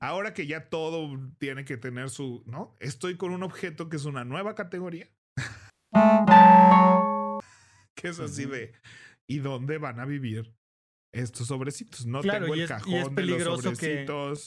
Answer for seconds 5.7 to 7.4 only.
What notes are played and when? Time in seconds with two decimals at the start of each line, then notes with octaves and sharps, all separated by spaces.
5.95 G#3 A3
6.27 F#3 G#3 A5
6.71 C#5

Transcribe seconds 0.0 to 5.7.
Ahora que ya todo tiene que tener su, ¿no? Estoy con un objeto que es una nueva categoría,